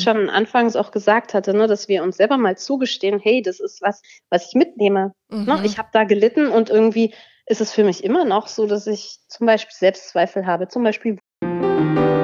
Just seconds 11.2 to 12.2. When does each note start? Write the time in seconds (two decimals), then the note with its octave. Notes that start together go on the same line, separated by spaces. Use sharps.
11.42 F3
11.60 C4 G4
11.78 D#3
11.96 B3 D4 G4